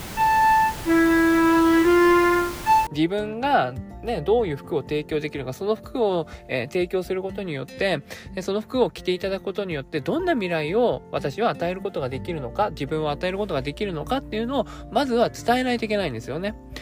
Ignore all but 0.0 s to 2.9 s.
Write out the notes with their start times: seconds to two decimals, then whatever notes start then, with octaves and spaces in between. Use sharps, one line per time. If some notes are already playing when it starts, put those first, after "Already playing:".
0.17 A5
0.87 E4
1.84 F4
2.66 A5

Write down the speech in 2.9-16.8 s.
自分がね、どういう服を提供できるか、その服を、えー、提供することによって、その服を着ていただくことによって、どんな未来を私は与えることができるのか、自分を与えることができるのかっていうのを、まずは伝えないといけないんですよね。